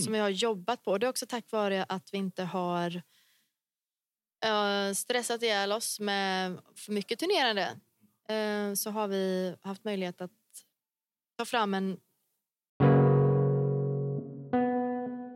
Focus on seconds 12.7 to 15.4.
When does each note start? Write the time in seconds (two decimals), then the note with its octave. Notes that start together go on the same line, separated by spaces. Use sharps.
12.80 C#3 F#3 A#3 B4
14.53 B3